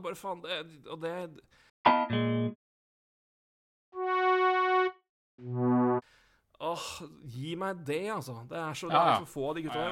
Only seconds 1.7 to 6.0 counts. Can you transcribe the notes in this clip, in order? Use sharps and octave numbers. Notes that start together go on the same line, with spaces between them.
B3 E4 D#5 F5 A5 B5
A#2 G#3
F#4
B2